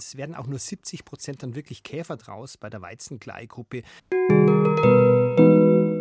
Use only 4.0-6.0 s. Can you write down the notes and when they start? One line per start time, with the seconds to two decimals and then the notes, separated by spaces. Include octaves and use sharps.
4.12 F#4
4.29 C3 D#3 G3 G#4
4.48 A#4
4.65 A#4
4.77 A#4
4.83 B2 G3 B3 B4
5.38 E3 G#3 B3 D#4 F#4 B4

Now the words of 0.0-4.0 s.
es werden auch nur 70 Prozent dann wirklich Käfer draus. Bei der Weizenkleigruppe